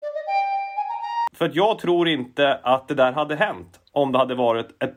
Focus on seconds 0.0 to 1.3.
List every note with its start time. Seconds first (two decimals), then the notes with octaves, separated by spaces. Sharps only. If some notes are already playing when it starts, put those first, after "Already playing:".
0.02 D5
0.15 D#5
0.27 G5
0.76 G#5
0.89 A#5
1.01 A#5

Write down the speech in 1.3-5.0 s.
För att jag tror inte att det där hade hänt om det hade varit ett